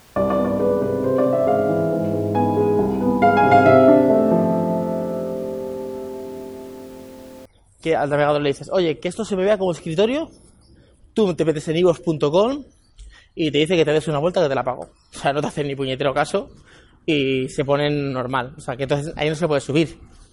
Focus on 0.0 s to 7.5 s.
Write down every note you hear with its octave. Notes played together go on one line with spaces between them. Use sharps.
C2 D5
D5
B3
D5
G#3 B4
C3 B4
C3 C5
D5
C3
E5
G#3 F5
E3
G#2
G#2
B3 G#5
G#3
C2
B3
G#3 F5
G#5
C3
F5
C3 E5
D4
A3
F3